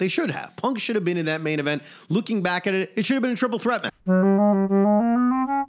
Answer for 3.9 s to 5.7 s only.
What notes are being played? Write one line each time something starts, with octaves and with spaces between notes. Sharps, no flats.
F#3
G3
G#3
G3
G3
G#3
A#3
B3
C4
C#4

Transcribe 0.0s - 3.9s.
They should have. Punk should have been in that main event. Looking back at it, it should have been a triple threat match.